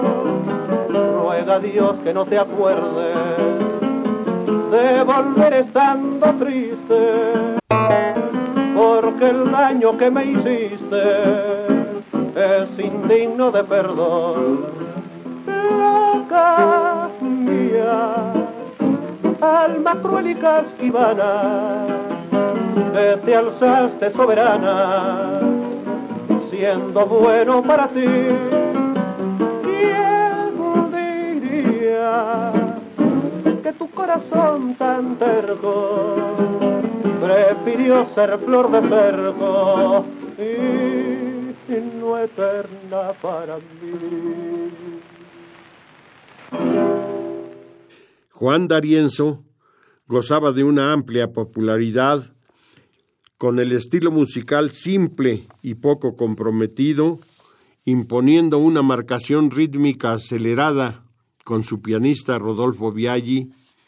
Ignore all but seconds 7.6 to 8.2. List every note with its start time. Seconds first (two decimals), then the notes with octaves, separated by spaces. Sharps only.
7.70 A#2 A3
7.90 G#3